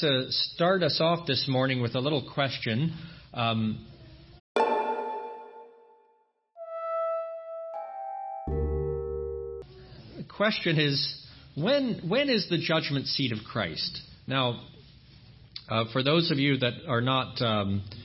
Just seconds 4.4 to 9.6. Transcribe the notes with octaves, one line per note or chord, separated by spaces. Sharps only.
A#4 D5 A5
E5
E5 G5 G#5
D2 G4 A#4